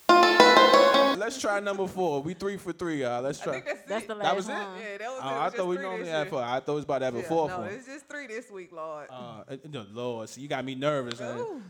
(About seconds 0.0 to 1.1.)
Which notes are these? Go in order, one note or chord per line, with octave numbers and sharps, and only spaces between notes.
F4
A4
B4
C5
C#5
C#4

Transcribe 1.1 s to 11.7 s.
Let's try number four. We three for three, y'all. Let's I try. think that's, That's it. the last That was it? one. Yeah, that was Oh, it. It I was thought just we three normally this had year. four. I thought it was about to have a Yeah, fourth no, one. it's just three this week, Lord. Uh, the Lord, see, you got me nervous, and Ooh.